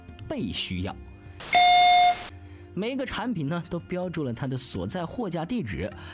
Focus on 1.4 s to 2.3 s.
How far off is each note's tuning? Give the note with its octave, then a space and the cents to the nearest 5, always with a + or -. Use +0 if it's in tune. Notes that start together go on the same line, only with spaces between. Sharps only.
F5 +40